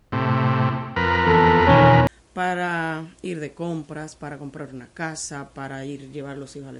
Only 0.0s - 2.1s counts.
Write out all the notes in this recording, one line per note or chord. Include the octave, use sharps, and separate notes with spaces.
A2 C3
F2 A#4 B4
E2 A4
E2 B2 D#3 C#4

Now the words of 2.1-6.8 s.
Para ir de compras, para comprar una casa, para ir llevar los hijos a la